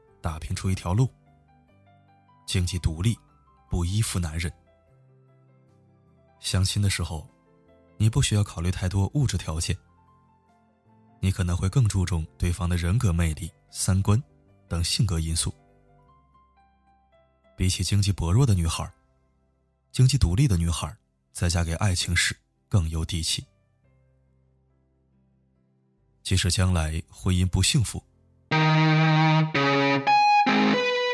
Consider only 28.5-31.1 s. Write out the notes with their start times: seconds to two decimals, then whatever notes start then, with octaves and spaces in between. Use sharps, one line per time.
28.52 D#3
29.55 C#3
30.07 G#5
30.47 G#3 C4
30.74 B4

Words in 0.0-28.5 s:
打拼出一条路，经济独立。不依附男人。相亲的时候，你不需要考虑太多物质条件。你可能会更注重对方的人格魅力、三观等性格因素。比起经济薄弱的女孩，经济独立的女孩再嫁给爱情时更有底气。即使将来婚姻不幸福，